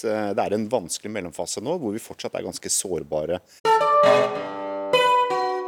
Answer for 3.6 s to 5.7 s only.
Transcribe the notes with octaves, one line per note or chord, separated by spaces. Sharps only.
A4
D5
B2 G#3
G2
B4
F#4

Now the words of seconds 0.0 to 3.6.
Det er en vanskelig mellomfase nå hvor vi fortsatt er ganske sårbare